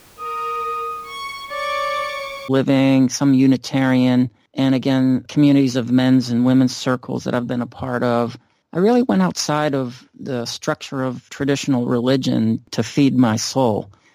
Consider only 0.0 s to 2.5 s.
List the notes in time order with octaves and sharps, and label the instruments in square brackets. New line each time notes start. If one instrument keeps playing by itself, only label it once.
[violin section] A#4 [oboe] D#6
[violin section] C#6
[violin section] C#5 C#6 D6 [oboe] D5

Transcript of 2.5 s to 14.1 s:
Living, some Unitarian, and again, communities of men's and women's circles that I've been a part of. I really went outside of the structure of traditional religion to feed my soul.